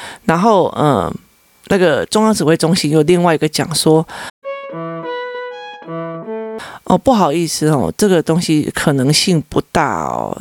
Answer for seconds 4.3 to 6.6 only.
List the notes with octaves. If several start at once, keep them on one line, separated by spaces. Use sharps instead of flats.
C#5
E3
B4
G#5
E3
A3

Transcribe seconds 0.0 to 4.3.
然后嗯，那个中央指挥中心有另外一个讲说。